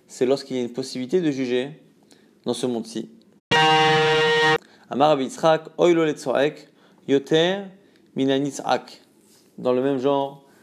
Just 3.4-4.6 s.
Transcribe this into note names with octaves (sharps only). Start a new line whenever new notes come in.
A#4 G5